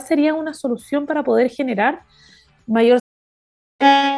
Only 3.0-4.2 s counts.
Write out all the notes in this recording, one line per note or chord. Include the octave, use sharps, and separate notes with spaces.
C#4